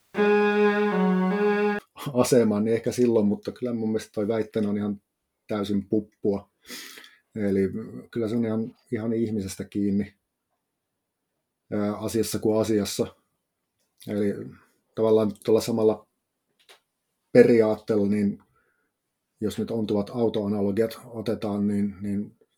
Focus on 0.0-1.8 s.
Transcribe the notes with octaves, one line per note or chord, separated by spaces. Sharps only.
G#3
F#3
G#3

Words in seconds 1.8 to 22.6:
asemaan, niin ehkä silloin, mutta kyllä mun mielestä toi väitteen on ihan täysin puppua. Eli kyllä se on ihan, ihan ihmisestä kiinni ää, asiassa kuin asiassa. Eli tavallaan tuolla samalla periaatteella, niin jos nyt ontuvat autoanalogiat otetaan, niin, niin